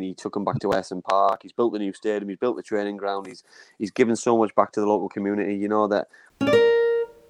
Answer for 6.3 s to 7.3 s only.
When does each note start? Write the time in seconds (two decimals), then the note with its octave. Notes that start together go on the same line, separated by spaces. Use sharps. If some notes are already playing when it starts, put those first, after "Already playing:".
6.41 C#4
6.47 D5
6.53 A#4